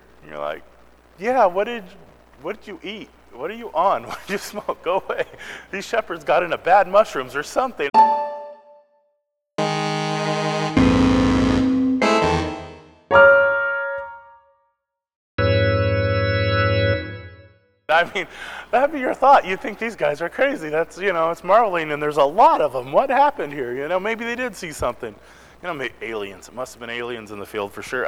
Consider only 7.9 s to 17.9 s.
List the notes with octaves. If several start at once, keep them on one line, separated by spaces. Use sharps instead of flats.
D5 A5
D#3 G#3
A#1 F2 G#2 C4 B4
G#3 A3 E4 A4 C5
E2 D#3
C#5 A#5 D6 F6
F2 G#2 B4 C#5 E6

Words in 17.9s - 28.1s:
I mean, that'd be your thought. You'd think these guys are crazy. That's, you know, it's marveling and there's a lot of them. What happened here? You know, maybe they did see something. You know, maybe aliens. It must have been aliens in the field for sure.